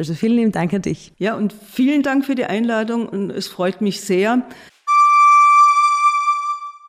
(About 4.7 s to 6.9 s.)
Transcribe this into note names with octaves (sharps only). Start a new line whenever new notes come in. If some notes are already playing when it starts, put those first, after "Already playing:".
D6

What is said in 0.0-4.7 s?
Also vielen lieben Dank an dich. Ja, und vielen Dank für die Einladung und es freut mich sehr,